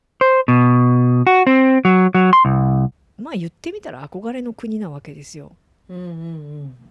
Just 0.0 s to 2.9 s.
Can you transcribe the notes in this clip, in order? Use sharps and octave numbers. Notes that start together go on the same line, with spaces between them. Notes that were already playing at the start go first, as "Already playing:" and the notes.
C5
B2
F#4
C4
F#3
F#3
C6
C2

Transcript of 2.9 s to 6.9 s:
まあ言ってみたら憧れの国なわけですよ。うんうん